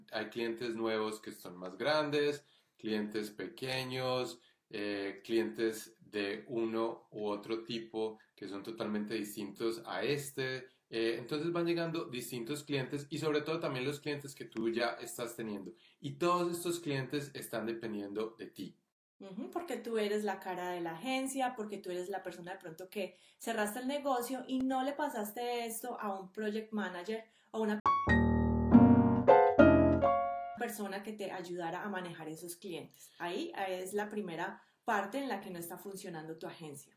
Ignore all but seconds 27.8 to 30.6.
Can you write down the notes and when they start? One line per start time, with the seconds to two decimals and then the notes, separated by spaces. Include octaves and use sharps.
27.86 C#6
28.07 D#1 A#6
28.71 G1 B2 A#3 C#4
29.27 G#4 B4 C5 F5 F#5 A5
29.58 F1 C#4 D4 E4 D#5 F6
30.02 C#5 F5 C#6